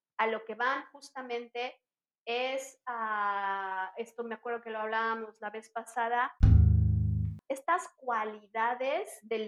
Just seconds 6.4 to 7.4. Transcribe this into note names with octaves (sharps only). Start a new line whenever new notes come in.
D#2 G#2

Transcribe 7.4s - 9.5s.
estas cualidades del